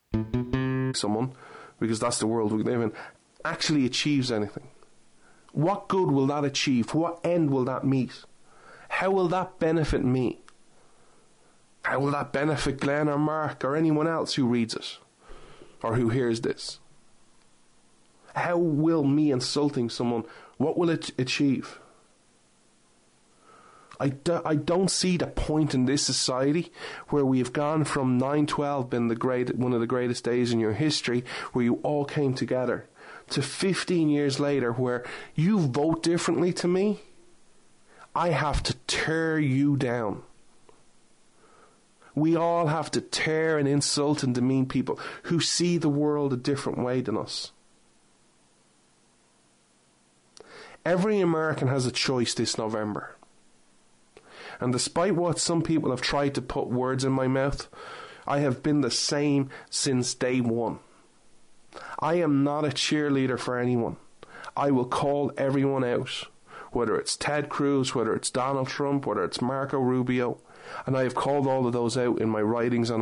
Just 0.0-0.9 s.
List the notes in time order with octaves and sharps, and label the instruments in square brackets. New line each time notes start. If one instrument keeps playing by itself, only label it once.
[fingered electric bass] A2
B2
C3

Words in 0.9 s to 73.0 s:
someone, because that's the world we live in, actually achieves anything? What good will that achieve? What end will that meet? How will that benefit me? How will that benefit Glenn or Mark or anyone else who reads it or who hears this? How will me insulting someone, what will it achieve? I, do, I don't see the point in this society where we have gone from 912 being the great, one of the greatest days in your history, where you all came together, to 15 years later where you vote differently to me. I have to tear you down. We all have to tear and insult and demean people who see the world a different way than us. Every American has a choice this November. And despite what some people have tried to put words in my mouth, I have been the same since day one. I am not a cheerleader for anyone. I will call everyone out, whether it's Ted Cruz, whether it's Donald Trump, whether it's Marco Rubio, and I have called all of those out in my writings and